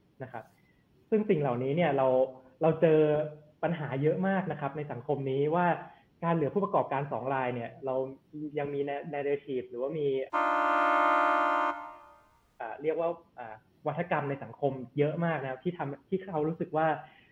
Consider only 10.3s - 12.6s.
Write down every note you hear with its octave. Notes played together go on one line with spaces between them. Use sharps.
D4 D#4 F4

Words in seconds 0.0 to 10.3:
นะครับซึ่งสิ่งเหล่านี้เนี่ยเราเราเจอปัญหาเยอะมากนะครับ ในสังคมนี้ว่าการเหลือผู้ประกอบการสองรายเนี่ย เรายังมีในเรทีฟหรือว่ามี